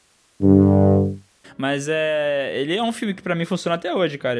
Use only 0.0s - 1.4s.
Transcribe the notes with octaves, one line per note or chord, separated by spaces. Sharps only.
G2 D3